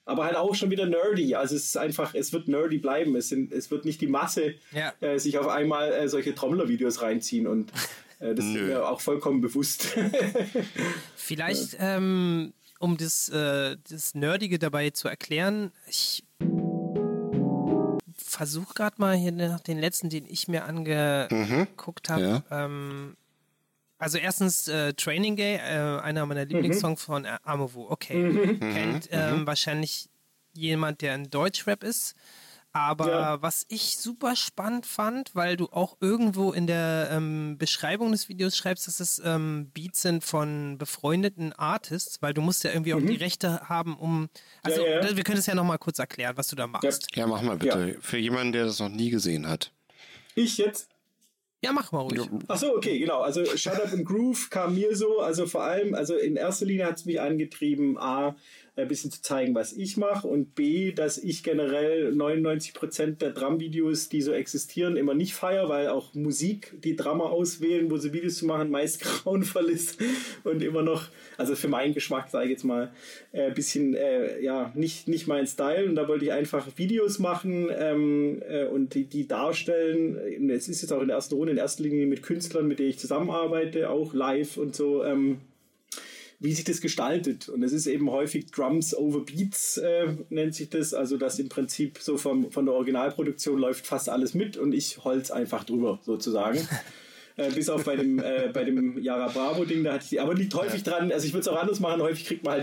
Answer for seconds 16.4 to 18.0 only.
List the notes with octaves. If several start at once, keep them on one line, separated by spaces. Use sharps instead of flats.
E3 F3 G3 A3 B3
E3
A#3 G#4
C#3 F3 G3 B3 C#4 D4
D#4 E4 G4 G#4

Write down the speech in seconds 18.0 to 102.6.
versuche gerade mal hier nach den letzten, den ich mir angeguckt habe. Ja. Ähm, also erstens äh, Training Day, äh, einer meiner Lieblingssongs von äh, Amovu. Okay, kennt ähm, wahrscheinlich jemand, der in Deutschrap ist. Aber Ja. was ich super spannend fand, weil du auch irgendwo in der ähm, Beschreibung des Videos schreibst, dass es ähm, Beats sind von befreundeten Artists, weil du musst ja irgendwie auch die Rechte haben, um. Also Ja, ja, ja. wir können es ja nochmal kurz erklären, was du da machst. Ja, mach mal bitte. Für jemanden, der das noch nie gesehen hat. ich jetzt Ja, mach mal ruhig. Ach so, okay, genau. Also Shut Up and Groove kam mir so, also vor allem, also in erster Linie hat es mich angetrieben, A, ein bisschen zu zeigen, was ich mache und B, dass ich generell 99% der Drum-Videos, die so existieren, immer nicht feier, weil auch Musik, die Drummer auswählen, wo sie Videos zu machen, meist grauenvoll ist und immer noch, also für meinen Geschmack, sage ich jetzt mal, ein äh, bisschen, äh, ja, nicht, nicht mein Style und da wollte ich einfach Videos machen ähm, äh, und die, die darstellen. Es ist jetzt auch in der ersten Runde in erster Linie mit Künstlern, mit denen ich zusammenarbeite, auch live und so. Ähm, wie sich das gestaltet. Und es ist eben häufig Drums over Beats, äh, nennt sich das. Also, dass im Prinzip so vom, von der Originalproduktion läuft fast alles mit und ich holz einfach drüber, sozusagen. Äh, bis auf bei dem, äh, bei dem Yara Bravo Ding, da hatte ich die, aber liegt häufig dran, also ich würde es auch anders machen, häufig kriegt man halt